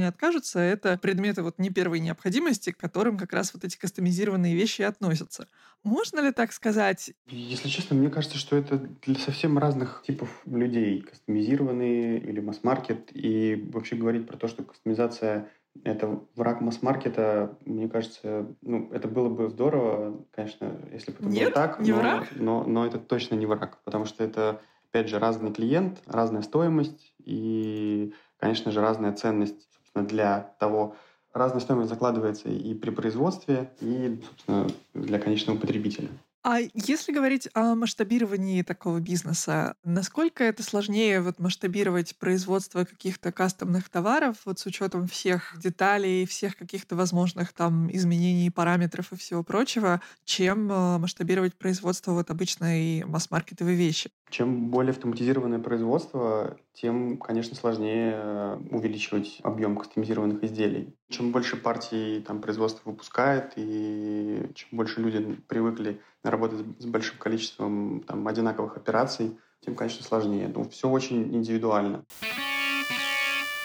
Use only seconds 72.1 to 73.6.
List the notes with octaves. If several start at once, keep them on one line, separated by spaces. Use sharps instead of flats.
A3
B3
C#4 D5
B3
C#4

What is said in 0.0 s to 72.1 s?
откажутся, это предметы вот не первой необходимости, к которым как раз вот эти кастомизированные вещи относятся. Можно ли так сказать? Если честно, мне кажется, что это для совсем разных типов людей. Кастомизированные или масс-маркет. И вообще говорить про то, что кастомизация это враг масс-маркета, мне кажется, ну, это было бы здорово, конечно, если бы это Нет, было так. не но, враг? Но, но это точно не враг, потому что это, опять же, разный клиент, разная стоимость и, конечно же, разная ценность собственно, для того, разная стоимость закладывается и при производстве, и, собственно, для конечного потребителя. А если говорить о масштабировании такого бизнеса, насколько это сложнее вот масштабировать производство каких-то кастомных товаров вот с учетом всех деталей, всех каких-то возможных там изменений параметров и всего прочего, чем э, масштабировать производство вот обычной масс-маркетовой вещи? Чем более автоматизированное производство, тем, конечно, сложнее э, увеличивать объем кастомизированных изделий. Чем больше партий там, производство выпускает, и чем больше люди привыкли работать с большим количеством там, одинаковых операций, тем, конечно, сложнее. Но все очень индивидуально.